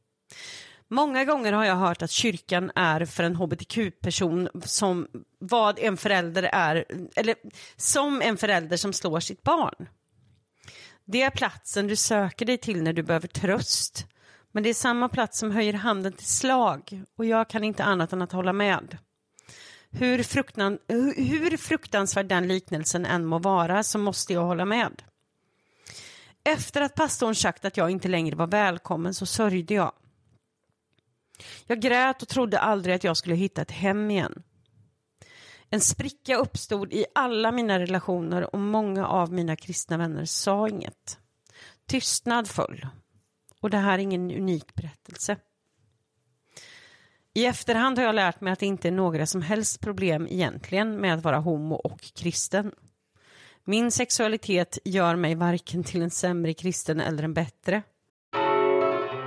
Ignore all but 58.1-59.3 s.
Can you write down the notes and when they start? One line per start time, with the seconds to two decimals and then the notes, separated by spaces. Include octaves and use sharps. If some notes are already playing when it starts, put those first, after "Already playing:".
58.33 C#3 F#3 A3 E4 F#4
58.81 E4
58.92 F4
59.02 F#4
59.11 C3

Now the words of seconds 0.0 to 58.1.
Många gånger har jag hört att kyrkan är för en hbtq-person som vad en förälder är, eller som en förälder som slår sitt barn. Det är platsen du söker dig till när du behöver tröst. Men det är samma plats som höjer handen till slag och jag kan inte annat än att hålla med. Hur, fruktan, hur fruktansvärd den liknelsen än må vara så måste jag hålla med. Efter att pastorn sagt att jag inte längre var välkommen så sörjde jag. Jag grät och trodde aldrig att jag skulle hitta ett hem igen. En spricka uppstod i alla mina relationer och många av mina kristna vänner sa inget. Tystnad föll. Och det här är ingen unik berättelse. I efterhand har jag lärt mig att det inte är några som helst problem egentligen med att vara homo och kristen. Min sexualitet gör mig varken till en sämre kristen eller en bättre.